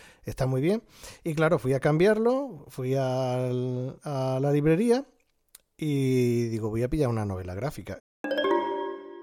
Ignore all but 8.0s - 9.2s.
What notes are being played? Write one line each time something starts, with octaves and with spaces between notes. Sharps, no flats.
D4
C#5
D5
G4
F4